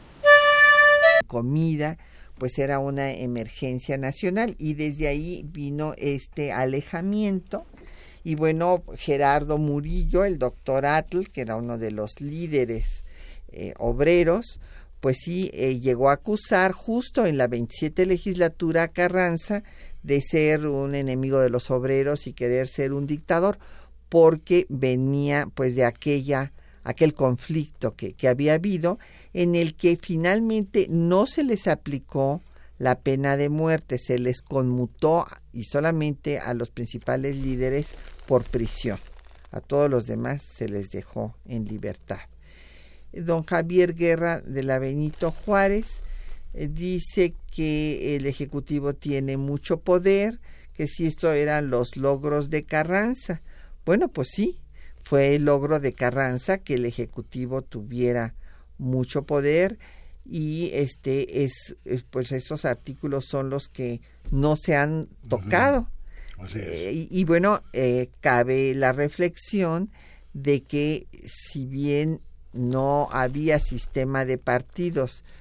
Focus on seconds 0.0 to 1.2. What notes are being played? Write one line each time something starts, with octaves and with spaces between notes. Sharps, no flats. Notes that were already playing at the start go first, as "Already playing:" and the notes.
D5
E5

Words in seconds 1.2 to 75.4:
comida, pues era una emergencia nacional. Y desde ahí vino este alejamiento. Y bueno, Gerardo Murillo, el doctor Atl, que era uno de los líderes eh, obreros, pues sí eh, llegó a acusar justo en la 27 legislatura a Carranza de ser un enemigo de los obreros y querer ser un dictador porque venía pues de aquella aquel conflicto que, que había habido, en el que finalmente no se les aplicó la pena de muerte, se les conmutó y solamente a los principales líderes por prisión. A todos los demás se les dejó en libertad. Don Javier Guerra de la Benito Juárez eh, dice que el Ejecutivo tiene mucho poder, que si esto eran los logros de Carranza. Bueno, pues sí, fue el logro de Carranza que el Ejecutivo tuviera mucho poder y este es pues estos artículos son los que no se han tocado. Eh, y, bueno eh, cabe la reflexión de que si bien no había sistema de partidos